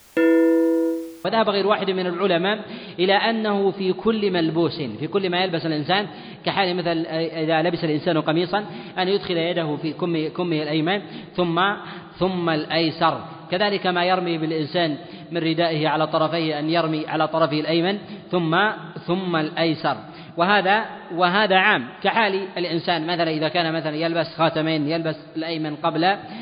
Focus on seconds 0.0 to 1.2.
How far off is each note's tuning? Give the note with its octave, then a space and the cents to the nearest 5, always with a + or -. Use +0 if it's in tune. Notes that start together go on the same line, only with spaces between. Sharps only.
E4 +0 B4 +0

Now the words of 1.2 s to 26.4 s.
وذهب غير واحد من العلماء إلى أنه في كل ملبوس في كل ما يلبس الإنسان كحال مثل إذا لبس الإنسان قميصا أن يدخل يده في كم كمه الأيمن ثم ثم الأيسر. كذلك ما يرمي بالإنسان من ردائه على طرفيه أن يرمي على طرفه الأيمن ثم ثم الأيسر. وهذا وهذا عام. كحال الإنسان مثلا إذا كان مثلا يلبس خاتمين يلبس الأيمن قبل